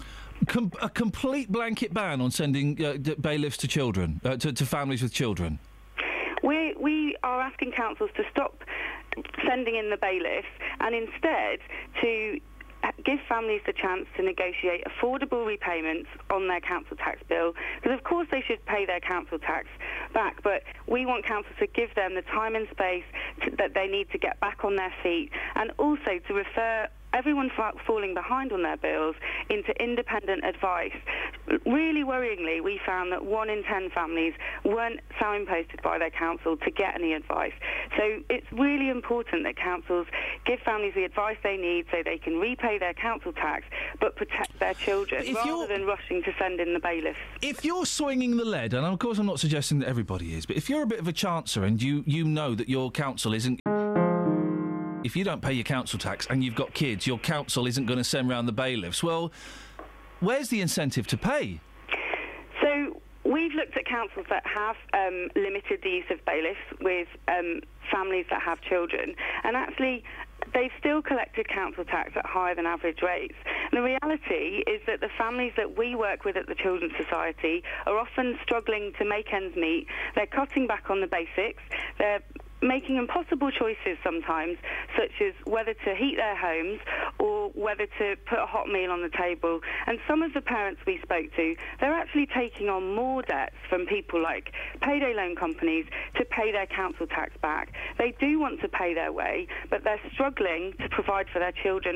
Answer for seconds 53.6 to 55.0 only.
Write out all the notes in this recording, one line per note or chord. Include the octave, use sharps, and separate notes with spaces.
G#3
F3
D#3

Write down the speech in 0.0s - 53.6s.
Com- a complete blanket ban on sending uh, d- bailiffs to children, uh, to, to families with children. We, we are asking councils to stop sending in the bailiffs and instead to Uh, give families the chance to negotiate affordable repayments on their council tax bill because of course they should pay their council tax back but we want councils to give them the time and space to, that they need to get back on their feet and also to refer everyone fa- falling behind on their bills into independent advice. Really worryingly, we found that one in ten families weren't signposted by their council to get any advice. So it's really important that councils give families the advice they need so they can repay their council tax but protect their children rather than rushing to send in the bailiffs. If you're swinging the lead, and of course I'm not suggesting that everybody is, but if you're a bit of a chancer and you, you know that your council isn't,